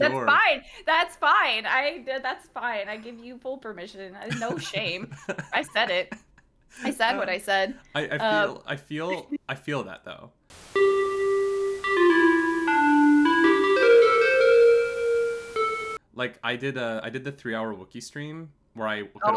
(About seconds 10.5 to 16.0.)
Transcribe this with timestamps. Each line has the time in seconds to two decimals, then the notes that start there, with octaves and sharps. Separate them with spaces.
10.76 G4
11.84 G4
11.97 F4
12.10 E4
12.68 D4
13.25 E4
13.44 G4
13.64 G4
13.76 C5
13.83 A#4
14.02 A4
14.21 C5
14.41 A#4
15.56 A4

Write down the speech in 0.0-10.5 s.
That's fine. That's fine. I that's fine. I give you full permission. No shame. I said it. I said what I said. I, I feel Um, I feel I feel that though.